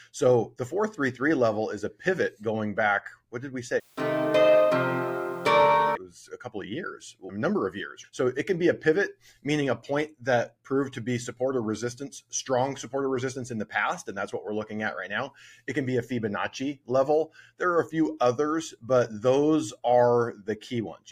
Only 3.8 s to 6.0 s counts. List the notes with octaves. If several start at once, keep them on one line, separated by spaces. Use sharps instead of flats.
C3 D#3 A3
C5 D#5
C3 F3
D3 A3 A#4 D5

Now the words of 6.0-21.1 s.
It was a couple of years, a number of years. So it can be a pivot, meaning a point that proved to be support or resistance, strong support or resistance in the past. And that's what we're looking at right now. It can be a Fibonacci level. There are a few others, but those are the key ones.